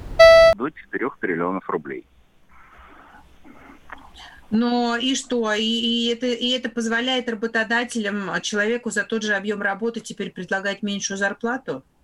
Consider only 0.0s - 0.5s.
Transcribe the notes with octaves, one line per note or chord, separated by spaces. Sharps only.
E5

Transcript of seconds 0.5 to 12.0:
до 4 триллионов рублей. Но и что? И, и, это, и это позволяет работодателям, а, человеку за тот же объем работы теперь предлагать меньшую зарплату?